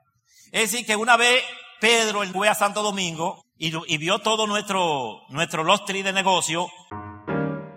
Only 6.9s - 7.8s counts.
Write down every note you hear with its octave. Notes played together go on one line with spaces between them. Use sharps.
G#2
D#3 G3 A#3 C#4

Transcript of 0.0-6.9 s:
Es decir, que una vez Pedro fue a Santo Domingo y, y vio todo nuestro, nuestro lost de negocio